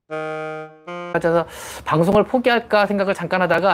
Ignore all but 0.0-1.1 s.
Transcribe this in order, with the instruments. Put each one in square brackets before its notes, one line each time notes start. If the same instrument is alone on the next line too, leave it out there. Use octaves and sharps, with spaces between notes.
[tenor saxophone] D#3
F3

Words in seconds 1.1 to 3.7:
하지 해서 방송을 포기할까 생각을 잠깐 하다가